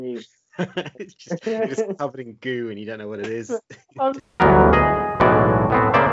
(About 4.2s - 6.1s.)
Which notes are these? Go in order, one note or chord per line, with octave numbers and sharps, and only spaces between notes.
G1 D2 E3 F#3 B3 A#4
G#4 D#5
B1 A2 E3 G#3 F#4 D5
A2 B3 C4
C#3 A#3 C5 D5 E5